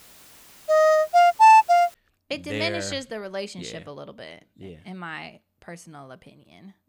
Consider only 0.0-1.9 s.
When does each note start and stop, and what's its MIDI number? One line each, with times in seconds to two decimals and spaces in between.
0.68 1.01 75
1.14 1.29 77
1.39 1.59 81
1.69 1.84 77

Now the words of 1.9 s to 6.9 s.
it there. diminishes the relationship Yeah. a little bit. Yeah. In my personal opinion.